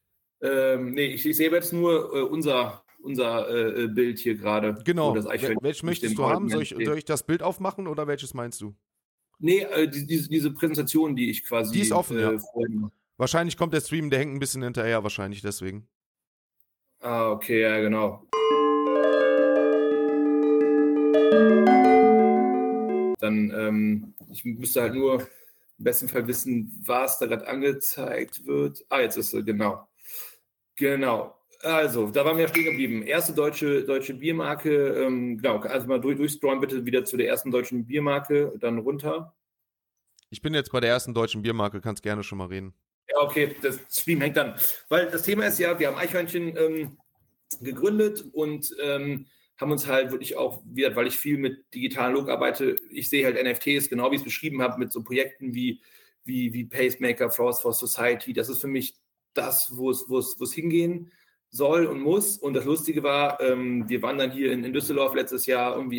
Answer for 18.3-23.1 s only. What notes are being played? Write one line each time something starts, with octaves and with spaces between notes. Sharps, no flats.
A4 C6
D4
D4
A4 C5
D5
A4 D#5
D5
D4 C5
D4 D5
A4 D#5
A4 D#5
D4
D4
A4
A4
D4
D4
A4
A4 D#5
A3 D5
F#4
C4 F#5
A4 F#5
A3
F#4
C4
A4
A3
F#4